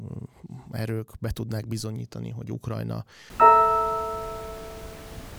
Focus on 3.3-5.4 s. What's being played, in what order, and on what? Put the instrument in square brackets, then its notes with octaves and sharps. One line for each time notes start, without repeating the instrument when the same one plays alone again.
[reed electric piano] A4 E5 A#5 E6